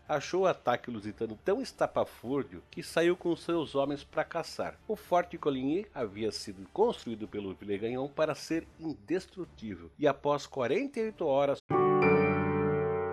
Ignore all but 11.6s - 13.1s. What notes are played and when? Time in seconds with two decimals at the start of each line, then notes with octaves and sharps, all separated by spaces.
11.70 D3 G3 F#4 G4
12.02 F#2 A4 G5 D7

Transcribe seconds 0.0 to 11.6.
Achou o ataque lusitano tão estapafúrdio que saiu com seus homens para caçar. O forte Coligny havia sido construído pelo Villegagnon para ser indestrutível, e após 48 horas